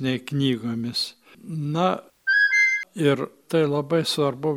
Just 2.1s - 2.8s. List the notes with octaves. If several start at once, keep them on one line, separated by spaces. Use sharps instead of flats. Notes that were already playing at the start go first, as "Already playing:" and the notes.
G6
G#6
C7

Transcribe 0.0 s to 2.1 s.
nei knygomis. Na